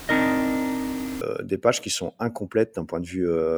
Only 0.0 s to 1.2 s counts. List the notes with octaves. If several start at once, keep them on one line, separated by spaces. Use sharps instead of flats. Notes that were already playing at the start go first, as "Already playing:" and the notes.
C4 D4 D#4 A#4 D#5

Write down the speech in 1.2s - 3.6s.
des pages qui sont incomplètes d'un point de vue